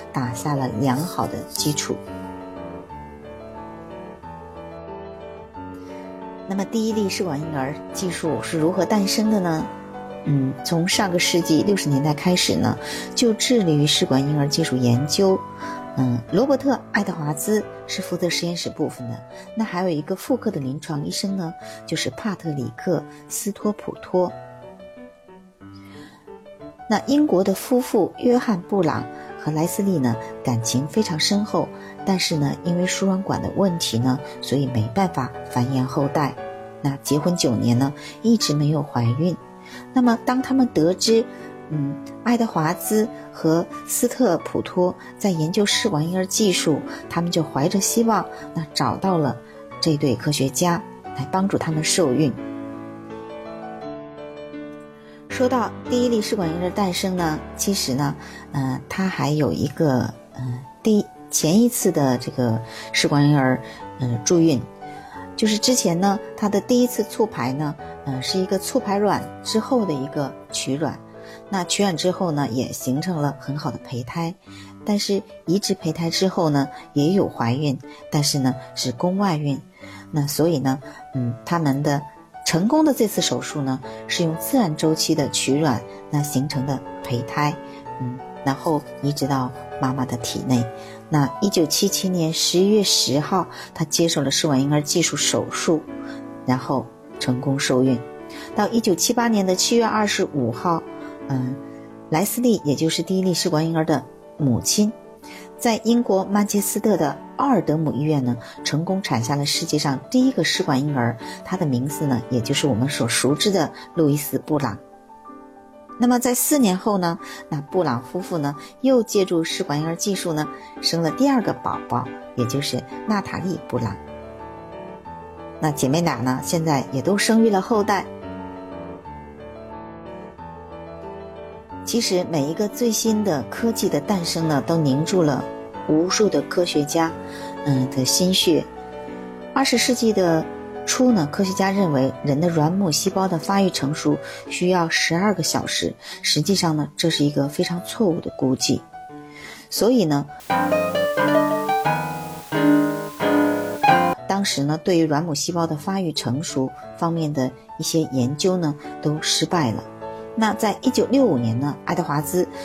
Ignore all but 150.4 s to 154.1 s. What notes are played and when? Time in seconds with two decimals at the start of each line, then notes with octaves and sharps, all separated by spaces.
150.50 G2 F3 C4 G5
150.72 D#5
150.95 D5
151.17 D3 G3 D4 C5
151.28 D5
151.35 D#5
151.51 D#5
151.69 G5
151.85 F2 D#3 B3 G#5
152.52 D#3 G#3 D4
153.20 G#2 F3 G#3 B3 D4
153.83 G#5
153.88 G2 F3 C4 F4 G5